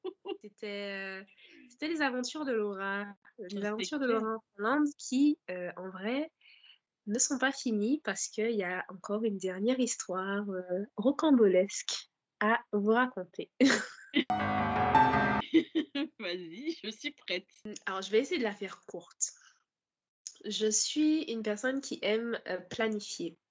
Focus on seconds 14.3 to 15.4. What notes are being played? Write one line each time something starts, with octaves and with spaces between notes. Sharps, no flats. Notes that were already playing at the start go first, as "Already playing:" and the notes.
Already playing: C#2 G#2 F#5
G#1
D#2
E1
C3 A5
C#2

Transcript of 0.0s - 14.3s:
C'était, euh, c'était les aventures de Laura. Les aventures de Laura en Finlande qui, euh, en vrai, ne sont pas finies parce qu'il y a encore une dernière histoire euh, rocambolesque à vous raconter.